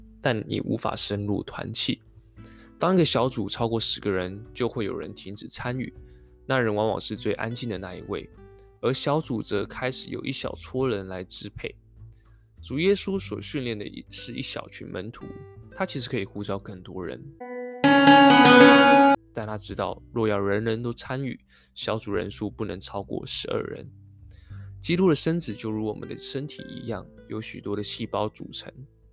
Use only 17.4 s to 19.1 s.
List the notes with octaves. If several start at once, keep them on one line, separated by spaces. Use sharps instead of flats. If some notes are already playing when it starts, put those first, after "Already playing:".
Already playing: B3
C#4
C#4
B3
B3
C#4